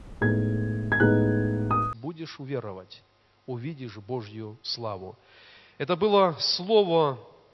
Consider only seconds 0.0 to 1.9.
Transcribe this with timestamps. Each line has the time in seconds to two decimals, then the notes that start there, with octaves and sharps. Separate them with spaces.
0.21 A2 G#3 B3 D#4 G#6
0.92 G#6
1.00 A2 G#3 B3 D#4 F#6
1.71 D#6